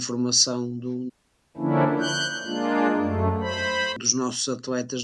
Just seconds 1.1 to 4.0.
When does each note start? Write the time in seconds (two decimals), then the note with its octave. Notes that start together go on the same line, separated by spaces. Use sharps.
1.57 D3 F3 A#3 C#4 D4 E4
1.99 F#6 G6
2.45 G#3 A#3 D4 F4
2.96 F#2 A3
3.41 C5 B5